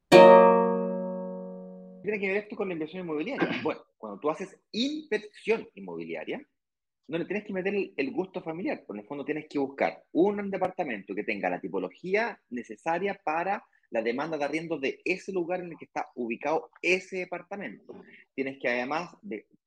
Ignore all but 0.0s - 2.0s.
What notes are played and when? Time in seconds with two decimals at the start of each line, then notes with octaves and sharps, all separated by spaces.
0.12 F#3 A#3 D#5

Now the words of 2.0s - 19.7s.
tiene que ver esto con la inversión inmobiliaria? Bueno, cuando tú haces inversión inmobiliaria, no le tienes que meter el, gusto familiar, por el fondo tienes que buscar un departamento que tenga la tipología necesaria para la demanda de arriendo de ese lugar en el que está ubicado ese departamento. Tienes que además de